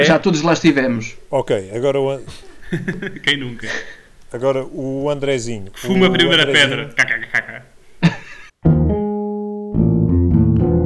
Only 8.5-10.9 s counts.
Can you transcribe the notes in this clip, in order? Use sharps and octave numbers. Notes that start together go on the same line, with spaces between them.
D#2 D#3 F3
G#3
A1 A#2
F2
D#2 A2
E1 F3 B3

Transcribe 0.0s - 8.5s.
Já todos lá estivemos. Ok, agora o, Quem nunca? agora o Andrezinho. Fuma a O primeira Andrezinho, pedra.